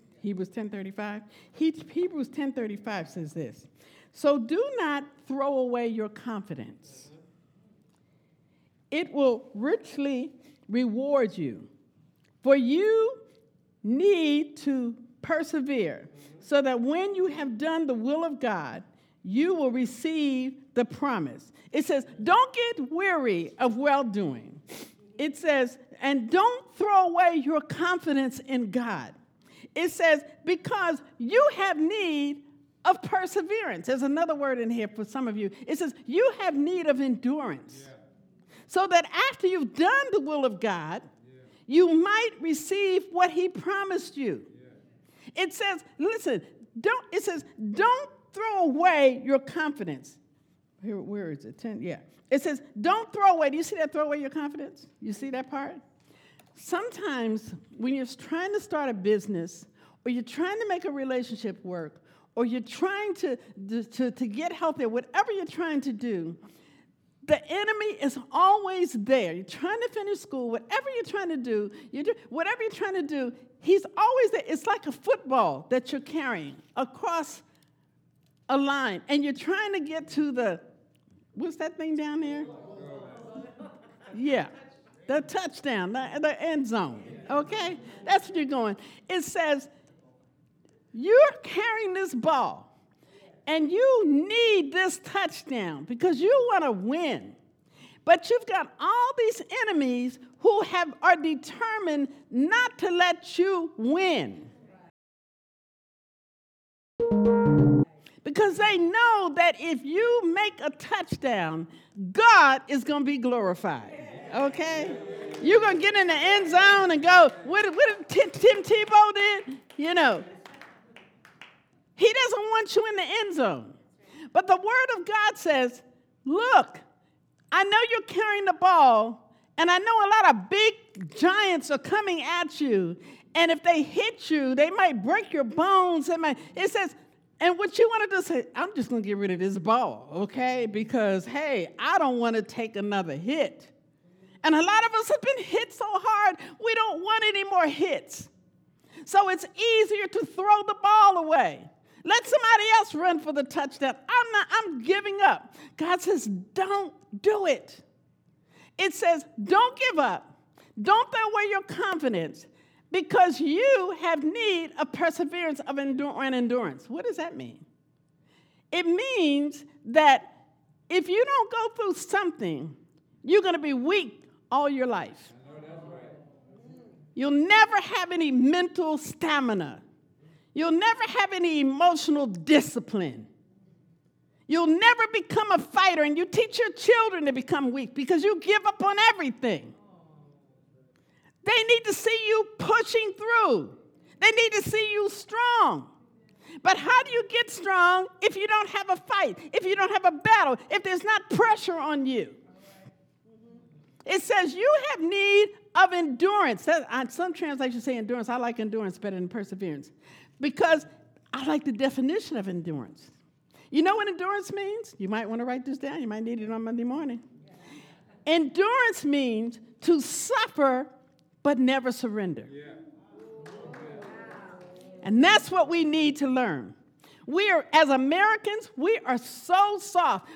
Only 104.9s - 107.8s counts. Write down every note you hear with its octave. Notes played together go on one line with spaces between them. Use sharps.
A#4
G#3
A#4
D3
C3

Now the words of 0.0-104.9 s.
Hebrews 10:35. He, Hebrews 10:35 says this. So do not throw away your confidence. It will richly reward you. For you need to persevere so that when you have done the will of God, you will receive the promise. It says, Don't get weary of well doing. It says, and don't throw away your confidence in God. It says, because you have need of perseverance. There's another word in here for some of you. It says, you have need of endurance. Yeah. So that after you've done the will of God, yeah. you might receive what He promised you. Yeah. It says, listen, don't, it says, don't throw away your confidence. Here, where is it? 10, yeah. It says, don't throw away. Do you see that throw away your confidence? You see that part? Sometimes when you're trying to start a business or you're trying to make a relationship work or you're trying to, to, to get healthy, whatever you're trying to do, the enemy is always there. You're trying to finish school, whatever you're trying to do, you do whatever you're trying to do, he's always there. It's like a football that you're carrying across a line, and you're trying to get to the what's that thing down there? Yeah, the touchdown, the, the end zone. Okay? That's what you're going. It says, You're carrying this ball, and you need this touchdown because you want to win. But you've got all these enemies who have, are determined not to let you win